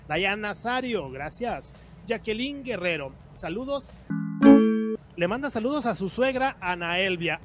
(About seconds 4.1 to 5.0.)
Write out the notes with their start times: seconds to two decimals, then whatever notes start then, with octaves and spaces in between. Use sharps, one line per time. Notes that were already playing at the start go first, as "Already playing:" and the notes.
Already playing: E3 G#3 C#4
4.42 A3 C#4 E4 A4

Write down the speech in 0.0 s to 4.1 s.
Dayana Nazario, gracias. Jacqueline Guerrero, saludos.